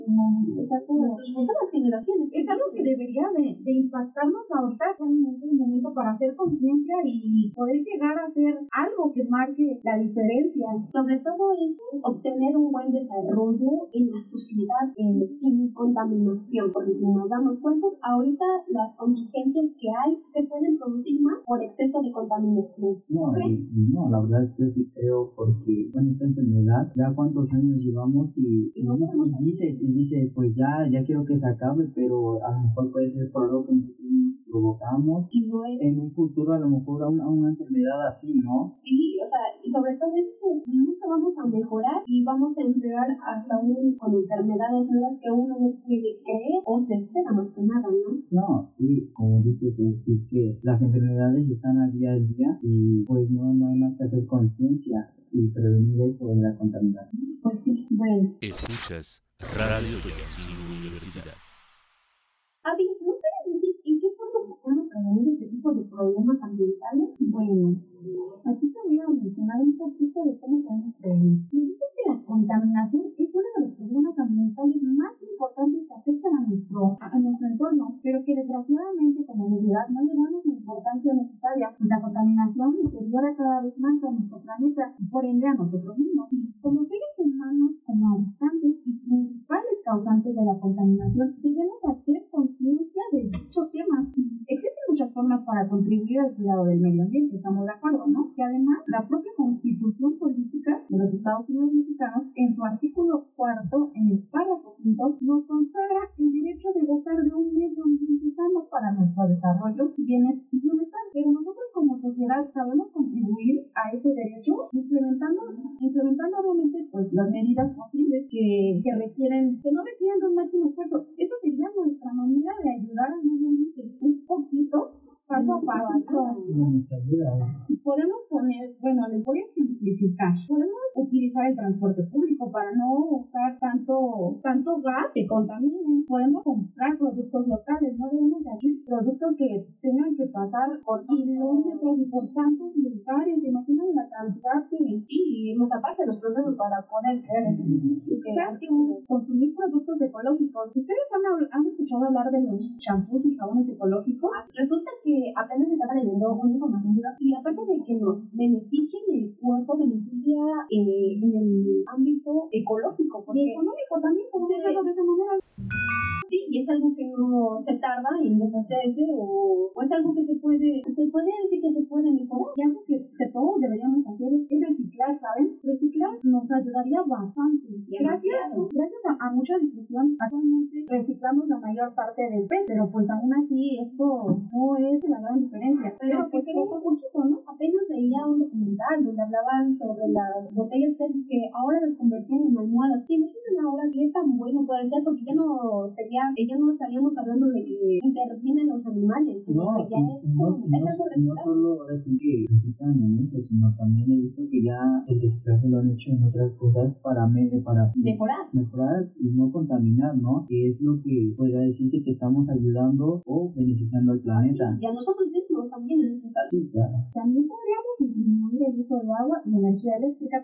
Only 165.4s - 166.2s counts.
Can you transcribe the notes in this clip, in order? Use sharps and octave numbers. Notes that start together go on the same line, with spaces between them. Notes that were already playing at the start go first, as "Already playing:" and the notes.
A1 A#2 G3
G2 A3 A#3 F#6 D#7
D6 C#7
F#2 E3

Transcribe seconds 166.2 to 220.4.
sí, y es algo que no se tarda en deshacerse o, o es algo que se puede, se puede decir que se puede mejorar. Y algo que, que todos deberíamos hacer es, reciclar, ¿saben? Reciclar nos ayudaría bastante. Gracias, gracias a, a mucha difusión, actualmente reciclamos la mayor parte del PET, pero pues aún así esto no es la gran diferencia. Pero pues que poco a poquito, ¿no? Apenas leía un documental donde hablaban sobre las botellas que ahora las convertían en almohadas. ¿Te imaginas ahora qué tan bueno puede ser, porque ya no sería, ya no estaríamos hablando de que intervienen los animales, sino No, que ya y- es, no, es algo y no respetable. solo ahora sí que necesitan alimentos, sino también he visto que ya el reciclaje lo han hecho en otras cosas para, para Mejorar. mejorar y no contaminar, ¿no? Que es lo que podría decirse que estamos ayudando o beneficiando al planeta. Y a nosotros mismos también es necesario. Sí, claro. También podríamos disminuir el uso de agua y energía eléctrica.